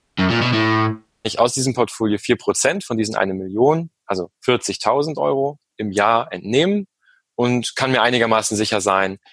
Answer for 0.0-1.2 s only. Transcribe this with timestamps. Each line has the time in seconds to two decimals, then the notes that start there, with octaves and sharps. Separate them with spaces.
0.19 F#2
0.30 A#2
0.41 B2
0.53 A2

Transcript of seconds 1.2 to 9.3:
ich aus diesem Portfolio vier Prozent von diesen eine Million, also 40.000 Euro im Jahr entnehmen und kann mir einigermaßen sicher sein,